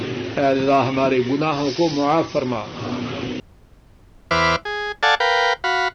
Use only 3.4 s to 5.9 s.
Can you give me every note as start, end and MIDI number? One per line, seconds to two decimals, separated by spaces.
4.31 4.56 40
4.31 4.56 71
4.31 4.56 72
4.31 4.56 76
4.31 4.56 86
4.31 4.56 89
4.65 4.92 68
5.03 5.15 69
5.03 5.15 74
5.03 5.15 77
5.03 5.15 78
5.03 5.15 80
5.03 5.15 81
5.20 5.53 70
5.20 5.53 71
5.20 5.53 77
5.20 5.53 79
5.64 5.88 66
5.64 5.88 77
5.64 5.88 83